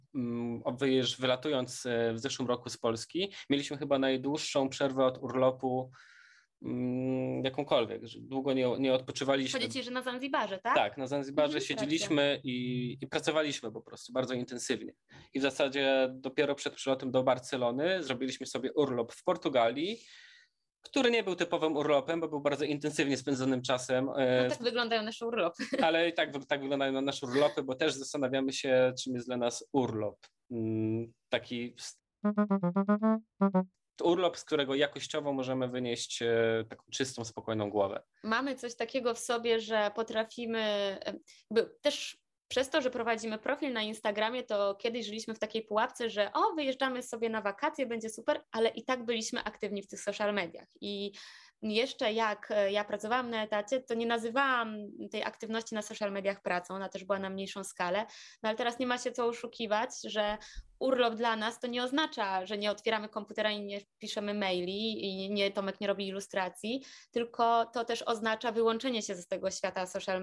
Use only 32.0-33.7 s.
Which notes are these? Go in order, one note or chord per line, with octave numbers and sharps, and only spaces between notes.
G#3
G#3
G3
F3
G3
G#3
A3
G3
F#3